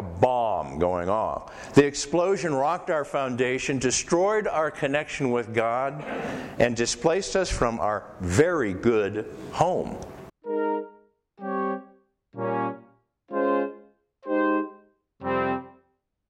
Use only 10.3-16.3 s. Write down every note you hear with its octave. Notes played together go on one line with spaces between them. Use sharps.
G#3 D#4 A#4
G3 C4 G4 C#5
A#2 G3 A#3 C#4
G#3 C#4 F4 C5
G#3 D#4 G4 C5
F2 C3 G3 C4 G4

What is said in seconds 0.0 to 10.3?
a bomb going off. The explosion rocked our foundation, destroyed our connection with God, and displaced us from our very good home